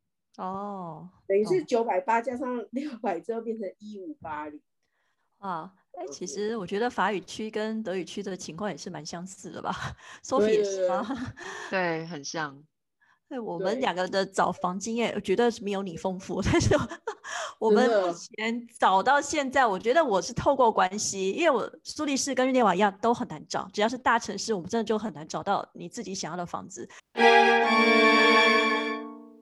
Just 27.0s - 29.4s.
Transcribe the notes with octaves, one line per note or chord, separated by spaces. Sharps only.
A#3 G4 G#5
A3 A#3 D4 C#6 A6 D7